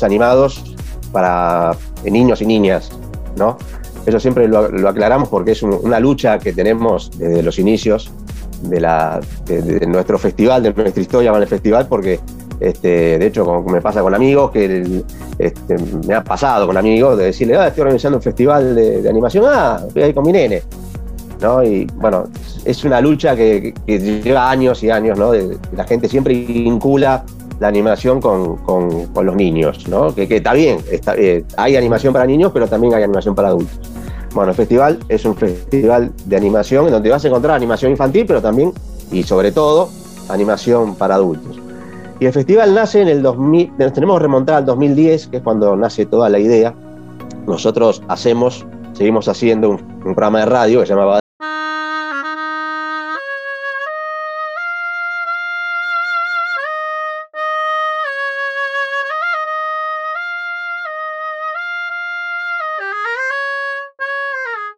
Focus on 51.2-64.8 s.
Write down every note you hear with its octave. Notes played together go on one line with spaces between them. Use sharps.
D#4
C#4
D#4
D#4
C#5
D#5
F5
F5
C#5
D#5
D#5
C#5
C#5
D#5
F5
D#5
D#5
F5
D#5
F5
F5
D#5
G4
G#4
A#4
C5
C#5
C#5
C5
A#4
G#4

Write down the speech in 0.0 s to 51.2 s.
animados para niños y niñas, ¿no? Eso siempre lo, aclaramos porque es un- una lucha que tenemos desde los inicios de, nuestro festival, de nuestra historia con el festival, porque este, de hecho me pasa con amigos, que este, me ha pasado con amigos de decirle, ah, estoy organizando un festival de, de animación, ah, voy ahí con mi nene. ¿no? Y bueno, es una lucha que, que lleva años y años, ¿no? La gente siempre vincula la animación con, con- los niños, ¿no? Que, que está bien, está- eh, hay animación para niños, pero también hay animación para adultos. Bueno, el festival es un festival de animación en donde vas a encontrar animación infantil, pero también, y sobre todo, animación para adultos. Y el festival nace en el 2000, nos tenemos que remontar al 2010, que es cuando nace toda la idea. Nosotros hacemos, seguimos haciendo un, un programa de radio que se llamaba